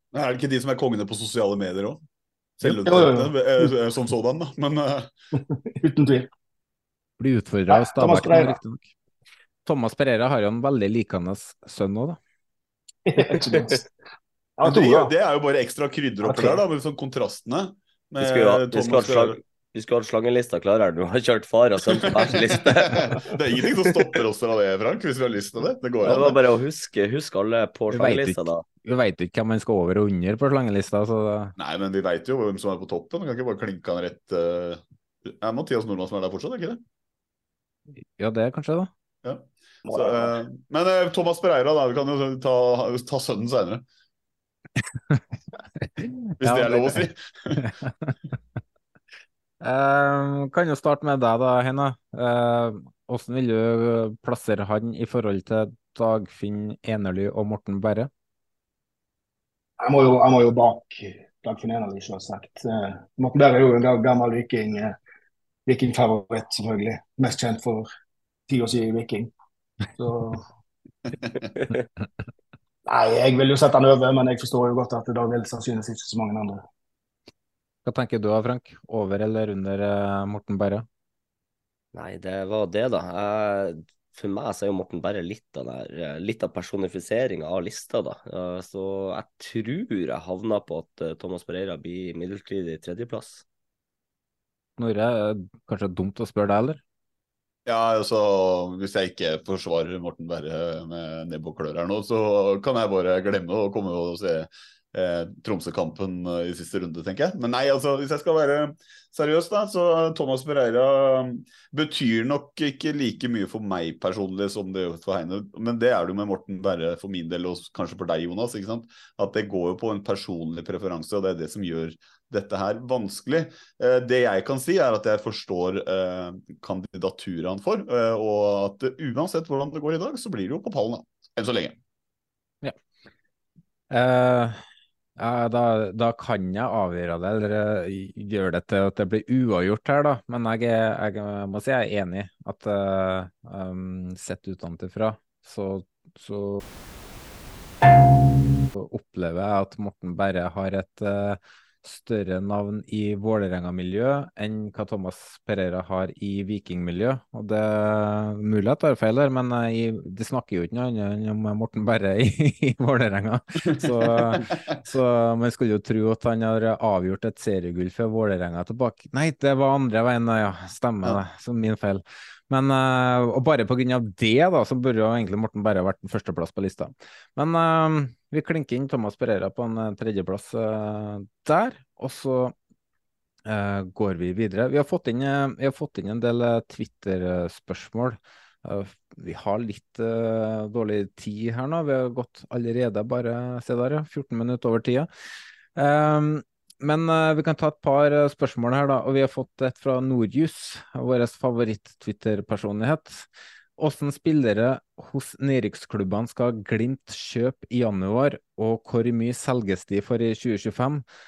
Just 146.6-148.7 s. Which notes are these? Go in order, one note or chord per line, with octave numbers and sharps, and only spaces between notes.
C#2 C3 F5 A5